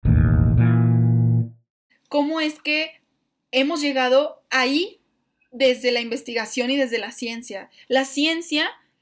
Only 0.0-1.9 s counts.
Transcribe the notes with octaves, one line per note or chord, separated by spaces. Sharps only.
E1 A1 D#2
A#2 E3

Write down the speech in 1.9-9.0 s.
cómo es que hemos llegado ahí desde la investigación y desde la ciencia. La ciencia